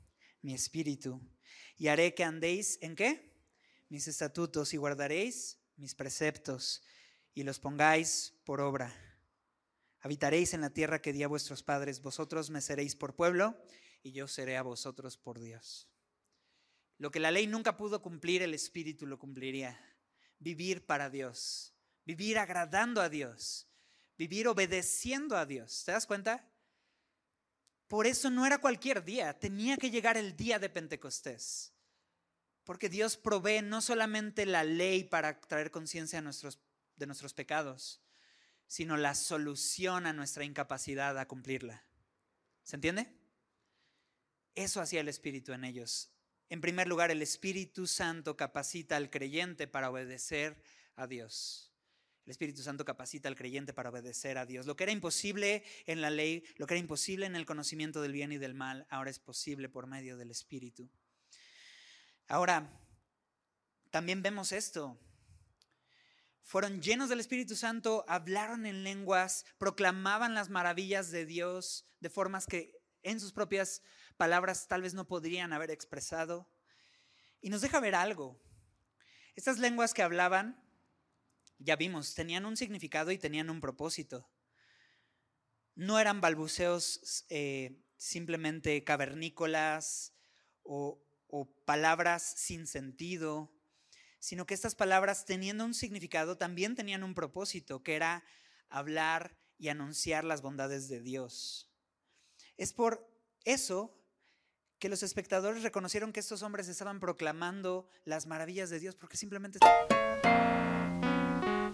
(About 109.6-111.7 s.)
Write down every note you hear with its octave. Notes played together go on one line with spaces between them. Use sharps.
A#4 D#5 F5 A5
A3 C#5
A#1 F2 A#3 C7
B3 C#4
G#3 F#4